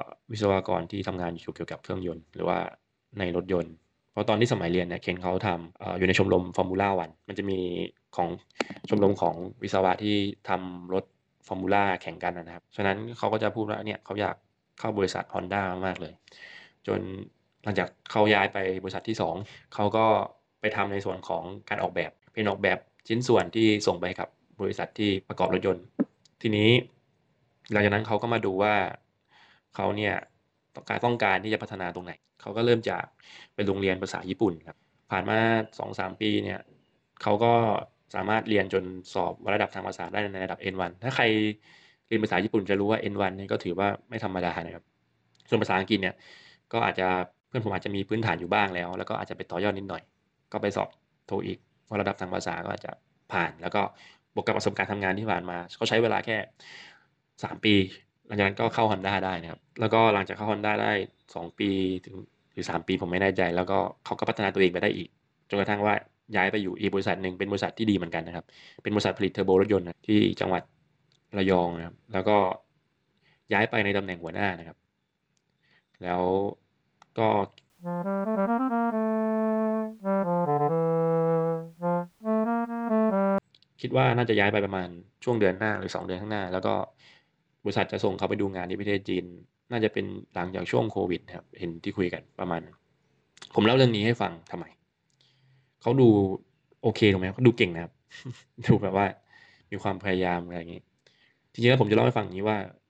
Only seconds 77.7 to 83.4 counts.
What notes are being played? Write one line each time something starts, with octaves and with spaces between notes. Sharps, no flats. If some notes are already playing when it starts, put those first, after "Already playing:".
F3
G3
A3
G3
A#3
C4
A#3
A3
G3
F3
D3
D3
E3
F3
A3
A#3
A#3
A3
G3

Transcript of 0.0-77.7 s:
วิศวกรที่ทำงานอยู่เกี่ยวกับเครื่องยนต์ หรือว่าในรถยนต์เพราะตอนที่สมัยเรียนเนี่ยเคนเขาทำอยู่ในชมรมฟอร์มูล่าวันมันจะมีของชมรมของวิศวะที่ทำรถฟอร์มูล่าแข่งกันนะครับ ฉะนั้นเขาก็จะพูดว่าเนี่ยเขาอยาก เข้าบริษัท Honda มากเลย จนหลังจากเขาย้ายไปบริษัทที่ 2เขาก็ ไปทำในส่วนของการออกแบบ เป็นออกแบบชิ้นส่วนที่ส่งไปกับบริษัทที่ประกอบรถยนต์ทีนี้หลังจากนั้นเขาก็มาดูว่าเขาเนี่ยต้องการต้องการที่จะพัฒนาตรงไหน เขาก็เริ่มจากไปโรงเรียนภาษาญี่ปุ่นครับผ่านมาสองสามปีเนี่ยเขาก็ สามารถเรียนจนสอบระดับทางภาษาได้ในระดับ N1 ถ้าใคร เรียนภาษาญี่ปุ่นจะรู้ว่า N1 นี่ก็ถือว่าไม่ธรรมดานะครับ ส่วนภาษาอังกฤษเนี่ยก็อาจจะเพื่อนผมอาจจะมีพื้นฐานอยู่บ้างแล้ว แล้วก็อาจจะไปต่อยอดนิดหน่อยก็ไปสอบโทอีกระดับทางภาษาก็อาจจะผ่าน แล้วก็บวกกับประสบการณ์ทำงานที่ผ่านมาเขาใช้เวลาแค่สามปี หลังจากนั้นก็เข้า Honda ได้นะครับ แล้วก็หลังจากเข้า Honda ได้ สองปีถึงหรือสามปีผมไม่แน่ใจ แล้วก็เขาก็พัฒนาตัวเองไปได้อีกจนกระทั่งว่าย้ายไปอยู่อีกบริษัทหนึ่งเป็นบริษัทที่ดีเหมือนกันนะครับเป็นบริษัทผลิตเทอร์โบรถยนต์ที่จังหวัดระยองนะครับ แล้วก็ย้ายไปในตำแหน่งหัวหน้านะครับแล้วก็